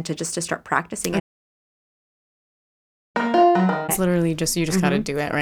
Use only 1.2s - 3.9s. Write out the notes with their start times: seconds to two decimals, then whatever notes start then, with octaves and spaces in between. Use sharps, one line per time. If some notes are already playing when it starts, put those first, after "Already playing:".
3.16 A#3
3.34 F4
3.55 F#3
3.69 D#3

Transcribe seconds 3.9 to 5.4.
It's literally just you just mm-hmm. got to do it, right?